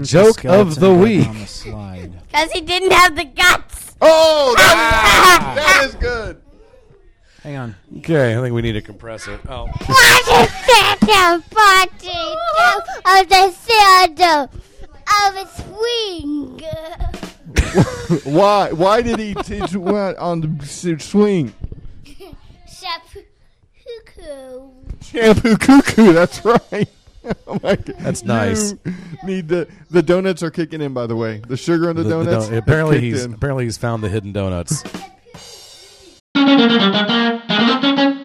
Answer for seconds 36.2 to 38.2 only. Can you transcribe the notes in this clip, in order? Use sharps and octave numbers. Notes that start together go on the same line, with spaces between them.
C#4
C#4
A#3
A#3
G3
G#3
A#3
G#3
A#3
C4
C#4
C#4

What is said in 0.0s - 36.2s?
the joke of the week? down the slide? Because he didn't have the guts. oh, that, that is good. Hang on. Okay, I think we need to compress it. Oh, What is Santa party of the Santa of a swing? Why? Why did he teach what on the s- swing? Shampoo. cuckoo. Shampoo cuckoo. That's right. Oh my God. That's nice. You need the the donuts are kicking in. By the way, the sugar in the, the- the donuts. don- apparently kicked he's in. apparently he's found the hidden donuts.